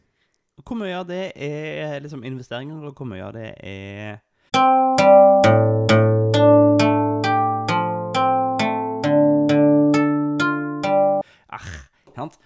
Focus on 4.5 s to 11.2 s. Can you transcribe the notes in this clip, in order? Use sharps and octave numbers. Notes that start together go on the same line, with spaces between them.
C4
G3
A2
A2
D4
A3
G4
F3
C4
A3
D3
D3
A4
F4
G3